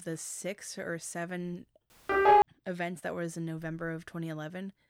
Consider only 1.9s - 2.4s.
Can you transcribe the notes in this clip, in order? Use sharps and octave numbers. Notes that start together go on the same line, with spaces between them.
G4
G#4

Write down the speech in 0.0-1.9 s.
the six or seven